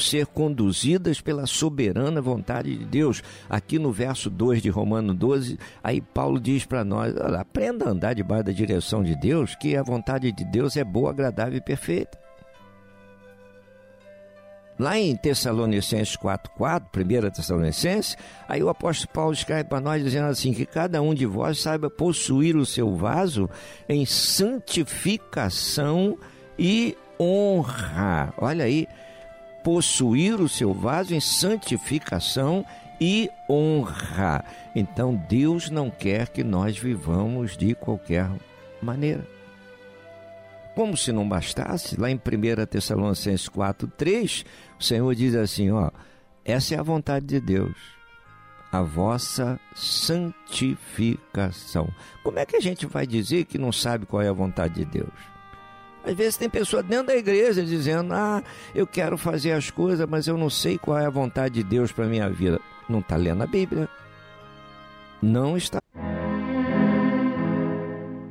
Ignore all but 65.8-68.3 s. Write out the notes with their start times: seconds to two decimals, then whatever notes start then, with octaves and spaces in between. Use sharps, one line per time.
65.96 E2 E3 G#3 C4
66.66 E2 C3 E3 G#3
67.34 G#2 E3 G#3